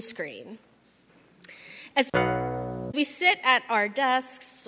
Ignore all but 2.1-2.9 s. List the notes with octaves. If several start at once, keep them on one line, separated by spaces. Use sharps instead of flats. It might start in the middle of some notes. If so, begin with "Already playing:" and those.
B1 F#3 B3 F5 F#5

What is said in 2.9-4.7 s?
we sit at our desks